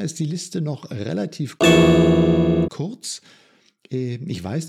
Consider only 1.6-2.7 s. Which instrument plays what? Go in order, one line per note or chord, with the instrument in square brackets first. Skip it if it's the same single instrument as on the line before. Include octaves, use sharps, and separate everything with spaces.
[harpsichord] A#1 E2 A5 C#6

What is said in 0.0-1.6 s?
ist die Liste noch relativ